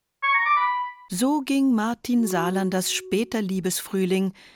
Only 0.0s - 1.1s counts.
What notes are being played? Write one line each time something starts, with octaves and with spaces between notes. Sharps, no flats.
C#6
A#5
D6
B5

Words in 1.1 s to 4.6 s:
So ging Martin Saarlanders später Liebesfrühling,